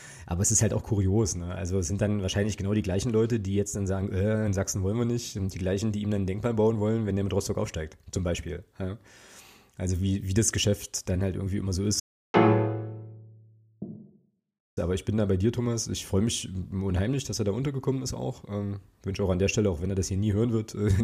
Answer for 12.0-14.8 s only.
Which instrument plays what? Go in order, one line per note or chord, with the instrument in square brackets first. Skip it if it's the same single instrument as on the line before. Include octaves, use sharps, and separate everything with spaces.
[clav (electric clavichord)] A2 E3 F#3 F4 G#4 A4